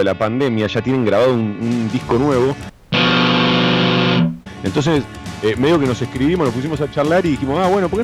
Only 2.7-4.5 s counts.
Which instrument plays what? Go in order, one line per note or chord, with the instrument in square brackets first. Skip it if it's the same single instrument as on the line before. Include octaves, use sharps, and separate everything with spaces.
[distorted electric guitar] B2 F3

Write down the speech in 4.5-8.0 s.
Entonces, eh, medio que nos escribimos, nos pusimos a charlar y dijimos, ah, bueno, ¿por qué